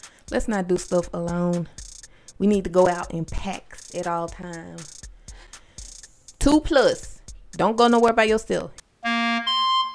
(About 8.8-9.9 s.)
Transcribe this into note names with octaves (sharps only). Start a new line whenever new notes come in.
A#3
C6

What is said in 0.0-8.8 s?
let's not do stuff alone we need to go out in packs at all times. Two plus. Don't go nowhere by yourself.